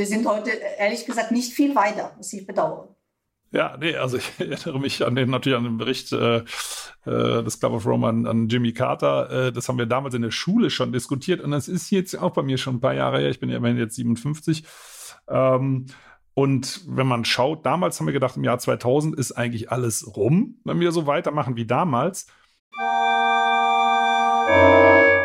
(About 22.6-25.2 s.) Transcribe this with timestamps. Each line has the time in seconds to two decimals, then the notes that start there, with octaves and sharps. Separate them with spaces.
22.79 A#3 G5 D6
24.47 F#2 C4 D#4 E4 C#5